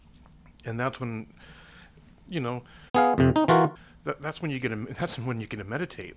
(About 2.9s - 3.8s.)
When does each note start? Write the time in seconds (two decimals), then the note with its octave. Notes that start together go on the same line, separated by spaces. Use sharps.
2.95 B3 G#4 F5
3.18 F2 C3
3.36 D#4
3.48 E3 F4 F#4 A#4